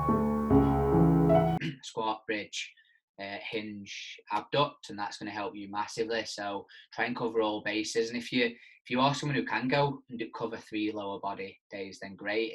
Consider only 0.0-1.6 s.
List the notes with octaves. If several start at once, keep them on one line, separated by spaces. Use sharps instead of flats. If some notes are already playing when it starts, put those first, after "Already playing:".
Already playing: D2 C#6
A3
C#2
E3
E5
F#5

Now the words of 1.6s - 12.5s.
squat, bridge, uh, hinge abduct and that's going to help you massively. So try and cover all bases and if you if you are someone who can go and cover three lower body days then great.